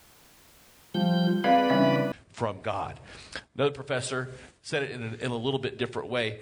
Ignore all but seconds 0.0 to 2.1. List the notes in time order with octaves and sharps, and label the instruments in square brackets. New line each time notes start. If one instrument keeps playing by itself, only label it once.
[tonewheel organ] F3 G6 [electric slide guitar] G3
[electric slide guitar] G#3 G#4 D#5 [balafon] C4 F5 [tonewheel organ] B4 D5 B5
[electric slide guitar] C#3 E3 D4 [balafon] G3 C#4 E5